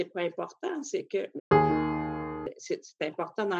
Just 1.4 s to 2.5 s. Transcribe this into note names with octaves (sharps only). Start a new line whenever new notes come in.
D#2 G#4
D#3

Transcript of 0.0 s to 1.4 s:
pas important. C'est que